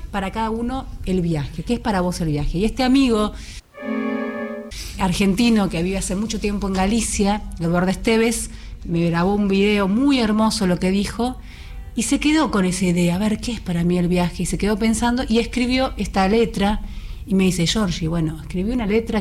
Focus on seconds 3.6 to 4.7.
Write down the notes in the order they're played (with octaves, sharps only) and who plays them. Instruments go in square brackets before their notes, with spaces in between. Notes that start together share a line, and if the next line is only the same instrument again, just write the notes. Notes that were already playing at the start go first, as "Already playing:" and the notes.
[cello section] A3 A#3 C4 G#4 C#5 D5